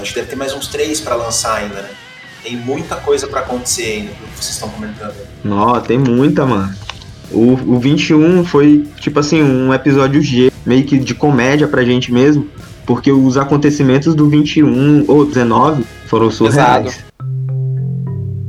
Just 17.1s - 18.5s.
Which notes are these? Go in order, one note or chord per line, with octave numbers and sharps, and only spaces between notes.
C3
C3
F3
G2